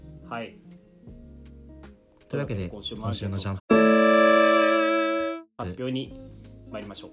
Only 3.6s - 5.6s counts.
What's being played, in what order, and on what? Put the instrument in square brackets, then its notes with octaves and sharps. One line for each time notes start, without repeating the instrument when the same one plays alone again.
[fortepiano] A3 [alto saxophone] E4 [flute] C#5 [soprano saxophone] D5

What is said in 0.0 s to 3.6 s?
はい。というわけで今週も今週のジャンプ。